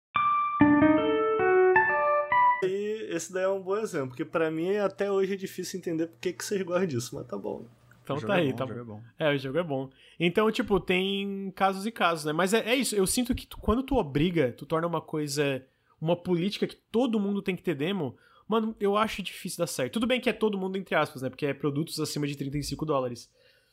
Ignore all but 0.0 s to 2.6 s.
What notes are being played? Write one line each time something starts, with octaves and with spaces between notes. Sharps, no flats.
D6
D4
D#4
A4
F#4
A5
D5
B5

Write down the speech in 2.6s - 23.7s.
daí, esse daí é um bom exemplo, porque pra mim até hoje é difícil entender por que, que vocês gostam disso, mas tá bom. Então tá é aí, bom, tá bom. é bom. É, o jogo é bom. Então, tipo, tem casos e casos, né? Mas é, é isso, eu sinto que tu- quando tu obriga, tu torna uma coisa, uma política que todo mundo tem que ter demo, mano, eu acho difícil dar certo. Tudo bem que é todo mundo entre aspas, né? Porque é produtos acima de 35 dólares.